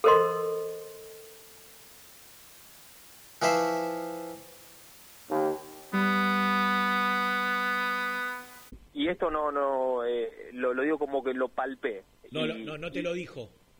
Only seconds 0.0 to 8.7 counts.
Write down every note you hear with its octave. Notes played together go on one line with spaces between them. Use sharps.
A4 A#4 C5 D#5 C6
E3 F3 C5 E5
D#2
G3 B3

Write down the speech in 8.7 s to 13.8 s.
y esto no no eh, lo, lo digo como que lo palpé. No, Y- no, no, no te lo dijo.